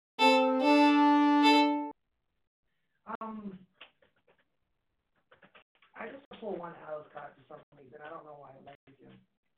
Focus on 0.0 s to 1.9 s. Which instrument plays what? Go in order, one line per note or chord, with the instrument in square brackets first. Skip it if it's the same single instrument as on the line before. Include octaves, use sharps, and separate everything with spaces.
[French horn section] C4 [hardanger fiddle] A4
[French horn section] D4 [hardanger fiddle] A4
[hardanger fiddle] A4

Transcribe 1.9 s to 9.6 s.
Um, I just pull one house card for some reason. I don't know why I like to.